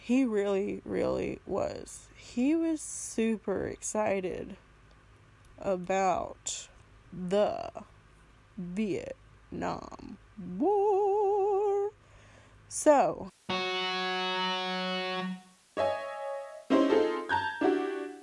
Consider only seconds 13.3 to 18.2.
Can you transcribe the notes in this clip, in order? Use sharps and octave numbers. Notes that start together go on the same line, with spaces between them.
F#3 F#4
C#5 D#5 E5 G#5
C4 C#4 D#4 E4 G4 C5
C4 D#4 F4 G#4 A4
A5 A#5 G6 G#6
D4 E4 F#4 G4